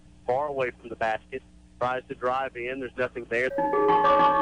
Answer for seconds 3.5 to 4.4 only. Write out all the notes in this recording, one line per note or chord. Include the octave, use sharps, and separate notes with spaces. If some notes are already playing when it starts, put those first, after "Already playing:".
Already playing: C#5
D#4
G#4
D#4 C#6
C#5 D6
D#4 C#6